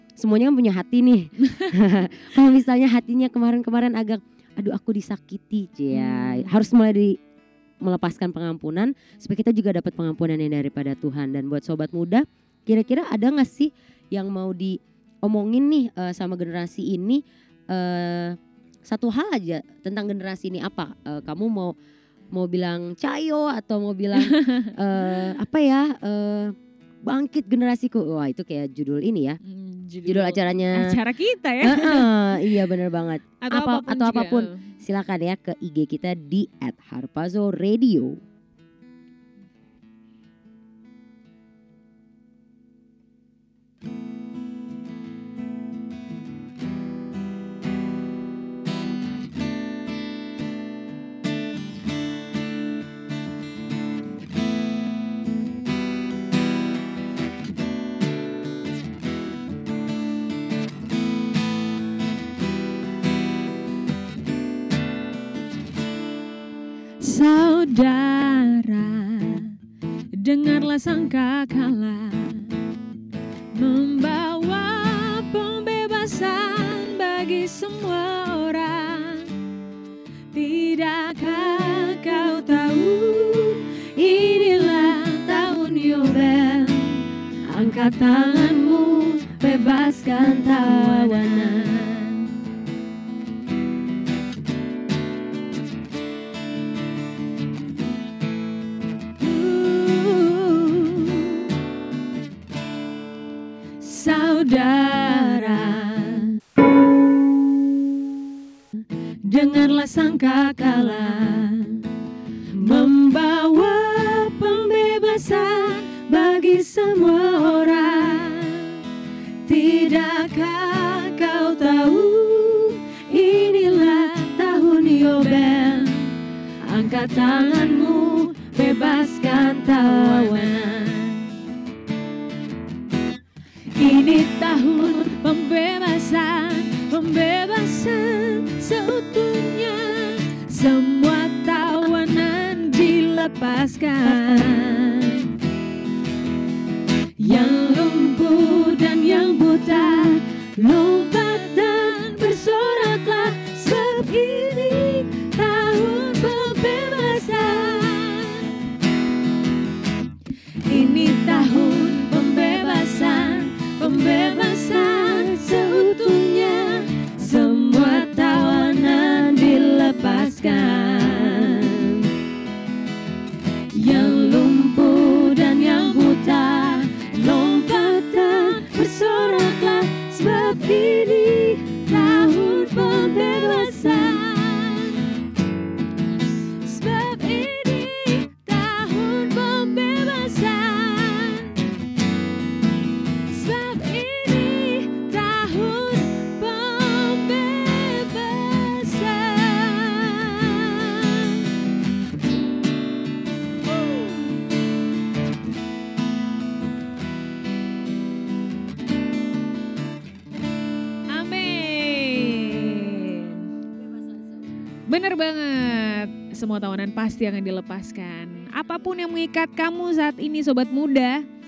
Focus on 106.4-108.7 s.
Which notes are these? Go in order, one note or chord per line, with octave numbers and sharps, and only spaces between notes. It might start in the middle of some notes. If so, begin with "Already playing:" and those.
C#4 A4 B4